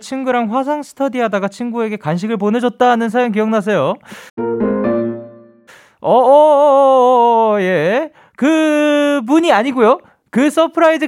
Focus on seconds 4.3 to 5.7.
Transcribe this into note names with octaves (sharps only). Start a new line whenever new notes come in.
A#2 A#4
A#4
G#3 C4
A#2 D5